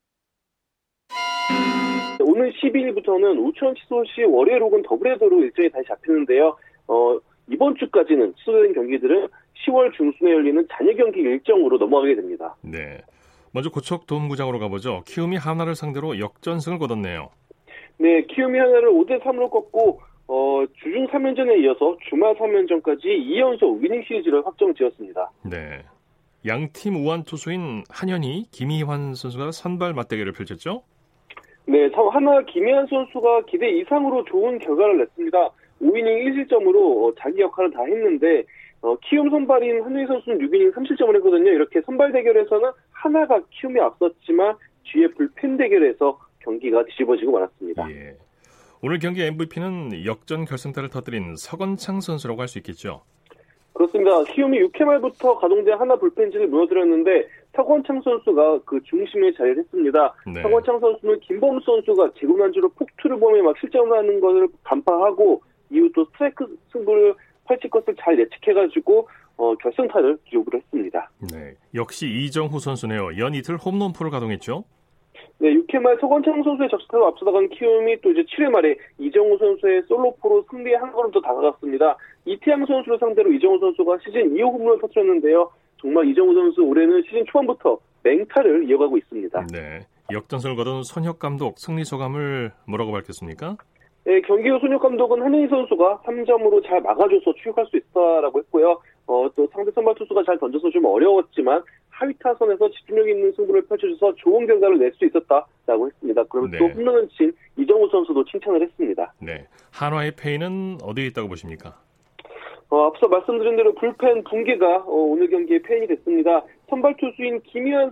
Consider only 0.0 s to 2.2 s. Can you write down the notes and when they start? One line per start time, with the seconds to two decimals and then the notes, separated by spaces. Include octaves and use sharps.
1.11 F5 B5
1.50 G3 B3 C4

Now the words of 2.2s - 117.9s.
오늘 12일부터는 우천 취소 시 월요일 혹은 더블헤더로 일정이 다시 잡히는데요. 어, 이번 주까지는 취소된 경기들은 10월 중순에 열리는 잔여 경기 일정으로 넘어가게 됩니다. 네. 먼저 고척 도움구장으로 가보죠. 키움이 하나를 상대로 역전승을 거뒀네요. 네, 키움이 하나를 5대 3으로 꺾고 어, 주중 3연전에 이어서 주말 3연전까지 2연속 위닝 시리즈를 확정 지었습니다. 네. 양팀 우한 투수인 한현희, 김희환 선수가 선발 맞대결을 펼쳤죠? 네, 하나 김희환 선수가 기대 이상으로 좋은 결과를 냈습니다. 5이닝 1실점으로 어, 자기 역할을 다 했는데 어, 키움 선발인 한유희 선수는 6이닝 3실점을 했거든요. 이렇게 선발 대결에서는 하나가 키움이 앞섰지만 뒤에 불펜 대결에서 경기가 뒤집어지고 말았습니다. 예. 오늘 경기 MVP는 역전 결승타를 터뜨린 서건창 선수라고 할수 있겠죠? 그렇습니다. 키움이 6회 말부터 가동된 하나 불펜진을 무너뜨렸는데 서건창 선수가 그 중심에 자리를 했습니다. 네. 서건창 선수는 김범 선수가 제구난주로 폭투를 보며 막 실점을 하는 것을 간파하고 이후 또 스트라이크 승부를 펼칠 것을 잘 예측해가지고 어, 결승타를 기록을 했습니다. 네, 역시 이정후 선수네요. 연 이틀 홈런포를 가동했죠. 네, 6회 말 서건창 선수의 적시타로 앞서다간 키움이 또 이제 7회 말에 이정우 선수의 솔로포로 승리에 한 걸음 더 다가갔습니다. 이태양 선수를 상대로 이정우 선수가 시즌 2호 홈런을 터뜨렸는데요. 정말 이정우 선수 올해는 시즌 초반부터 맹타를 이어가고 있습니다. 네. 역전승을 거둔 손혁 감독 승리 소감을 뭐라고 밝혔습니까? 네, 경기 후 손혁 감독은 한혜인 선수가 3점으로 잘 막아줘서 추격할 수 있다라고 했고요. 어, 또 상대 선발 투수가 잘 던져서 좀 어려웠지만 하위 타선에서 집중력 있는 승부를 펼쳐줘서 좋은 결과를 낼수 있었다라고 했습니다. 그리고 네. 또 홈런을 친 이정우 선수도 칭찬을 했습니다. 네, 한화의 페이는 어디에 있다고 보십니까? 어, 앞서 말씀드린 대로 불펜 붕괴가 어, 오늘 경기에 페인이 됐습니다. 선발 투수인 김희환